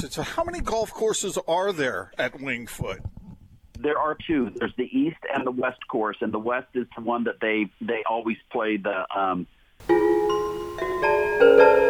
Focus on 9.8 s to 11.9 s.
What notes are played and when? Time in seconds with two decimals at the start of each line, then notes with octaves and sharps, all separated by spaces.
9.89 E4 F4 G#4 G#5
10.29 C6
10.78 F#4 E5
11.02 G#4 D5 A5 A#5
11.40 C#4 G#4 A#4 C5
11.58 A4 B4 D5 E5 A5 A#5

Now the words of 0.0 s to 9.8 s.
So, how many golf courses are there at Wingfoot? There are two. There's the east and the west course, and the west is the one that they they always play the um,